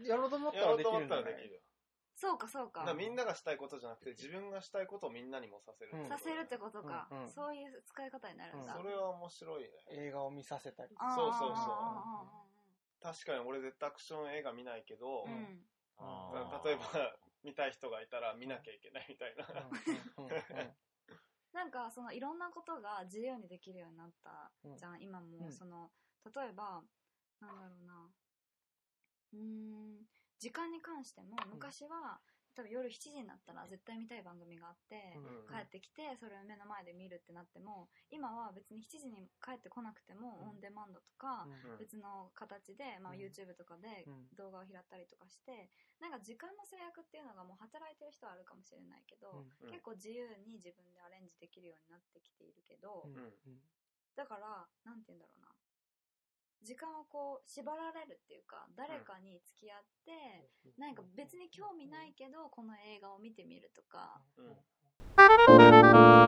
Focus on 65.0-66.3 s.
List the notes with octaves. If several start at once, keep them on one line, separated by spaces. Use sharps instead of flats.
G4
A4
A#4
A#2 A3 D4 C5
A#4
A4
G4
A#2 A3 A#3 D4